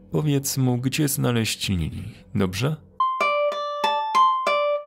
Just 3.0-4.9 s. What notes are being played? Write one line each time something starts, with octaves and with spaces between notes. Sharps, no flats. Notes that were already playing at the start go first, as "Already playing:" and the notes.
Already playing: C6
D5
D5
A5
C6
D5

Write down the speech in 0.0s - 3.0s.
Powiedz mu, gdzie znaleźć Lili, dobrze?